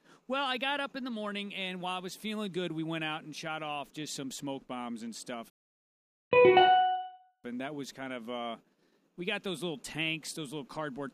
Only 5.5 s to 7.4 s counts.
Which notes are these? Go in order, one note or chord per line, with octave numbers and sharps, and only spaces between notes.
B4
F#4
F#5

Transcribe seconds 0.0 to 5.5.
Well, I got up in the morning and while I was feeling good, we went out and shot off just some smoke bombs and stuff,